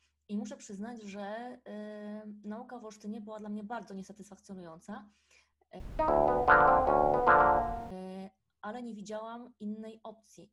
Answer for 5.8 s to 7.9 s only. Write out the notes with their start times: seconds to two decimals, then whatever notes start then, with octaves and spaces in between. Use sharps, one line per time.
5.99 D#4
6.08 D2 E4
6.28 B3
6.48 D3 F3 A#3 B3
6.68 C4
6.87 D2 C#4
7.14 B3
7.27 D3 F3 A#3
7.40 A#3